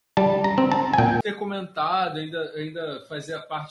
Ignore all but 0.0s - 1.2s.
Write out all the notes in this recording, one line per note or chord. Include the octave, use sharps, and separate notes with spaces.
G3 A5
A#5
C4
A5
G#5
A#2 G5